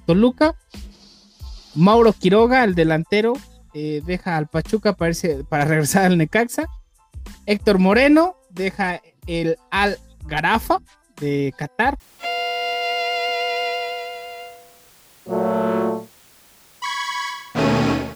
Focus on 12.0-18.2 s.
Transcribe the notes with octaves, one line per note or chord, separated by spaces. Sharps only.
B4 F5
A#2 F#3 A3
B5 C#6 G#6
D#2 B2 D#3 A3 C#4 D#7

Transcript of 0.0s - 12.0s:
Toluca. Mauro Quiroga, el delantero, eh, deja al Pachuca para, para regresar al Necaxa. Héctor Moreno deja el Al Garafa de Qatar